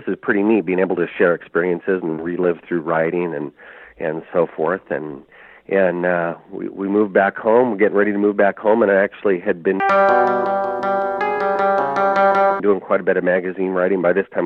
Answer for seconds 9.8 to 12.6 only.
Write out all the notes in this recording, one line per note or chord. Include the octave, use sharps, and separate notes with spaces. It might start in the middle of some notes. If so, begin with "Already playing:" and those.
Already playing: G4
G3
B2
G3
G3
B2
G3
B2
G3 G#4
G3
G3
C#3
G3
G3
G3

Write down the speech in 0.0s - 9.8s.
is pretty neat being able to share experiences and relive through writing and and so forth. And and uh, we we moved back home, We're getting ready to move back home, and I actually had been